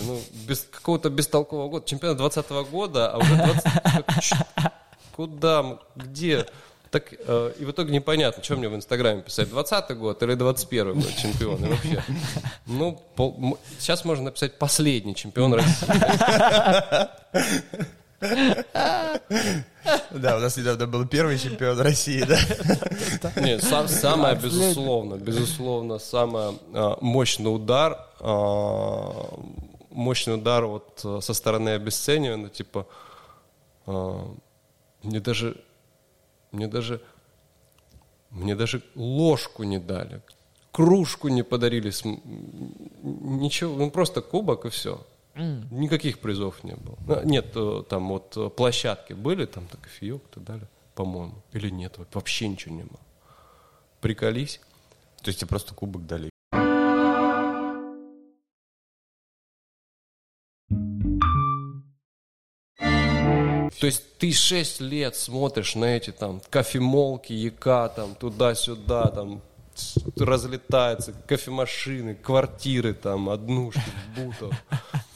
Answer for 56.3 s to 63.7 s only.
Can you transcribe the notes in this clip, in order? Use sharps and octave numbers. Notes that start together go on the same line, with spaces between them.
B3 D4
G2 G#3
F#1 D4
E2 D6
C#3
D2 A#3 D4 F5 B6
D3 E3